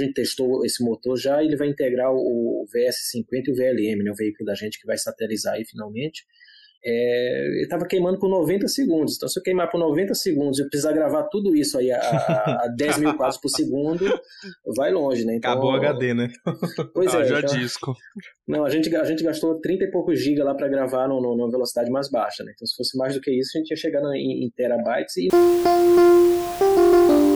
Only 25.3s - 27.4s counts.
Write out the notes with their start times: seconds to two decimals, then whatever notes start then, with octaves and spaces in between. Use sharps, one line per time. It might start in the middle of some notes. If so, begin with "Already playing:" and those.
25.33 F4
25.65 F4
25.97 F4
26.61 G4
26.77 F4
26.93 F4
27.09 D4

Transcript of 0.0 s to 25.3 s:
A gente testou esse motor já, ele vai integrar o VS50 e o VLM, né, o veículo da gente que vai satelizar aí finalmente. é, ele estava queimando por 90 segundos. Então, se eu queimar por 90 segundos e precisar gravar tudo isso aí a, a, a 10 mil quadros por segundo, vai longe, né? Então, Acabou o HD, né? Pois é. Já então, disco. Não, a gente, a gente gastou 30 e poucos gigas lá para gravar no, no, numa velocidade mais baixa, né? Então, se fosse mais do que isso, a gente ia chegar em, em terabytes e